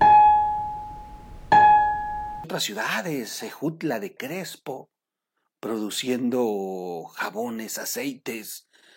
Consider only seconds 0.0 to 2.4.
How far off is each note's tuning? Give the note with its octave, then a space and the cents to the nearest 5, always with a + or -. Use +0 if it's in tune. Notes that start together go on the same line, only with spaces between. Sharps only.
G#5 +25
G#5 +20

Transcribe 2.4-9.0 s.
otras ciudades, Sejutla de Crespo, produciendo jabones, aceites.